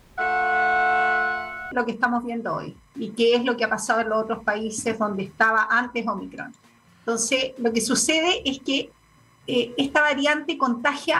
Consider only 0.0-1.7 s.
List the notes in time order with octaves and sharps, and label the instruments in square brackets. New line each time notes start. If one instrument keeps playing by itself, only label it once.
[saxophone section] A3 F4 E5 F#5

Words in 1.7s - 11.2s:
lo que estamos viendo hoy. ¿Y qué es lo que ha pasado en los otros países donde estaba antes Omicron? Entonces, lo que sucede es que eh, esta variante contagia